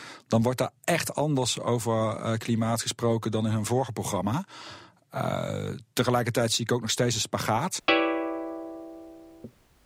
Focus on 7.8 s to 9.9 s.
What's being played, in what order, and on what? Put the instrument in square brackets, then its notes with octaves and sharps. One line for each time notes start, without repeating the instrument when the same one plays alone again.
[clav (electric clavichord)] E4 G4 B4 C#5 D5 E5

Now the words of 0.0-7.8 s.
dan wordt daar echt anders over klimaat gesproken dan in hun vorige programma. Uh, tegelijkertijd zie ik ook nog steeds een spagaat.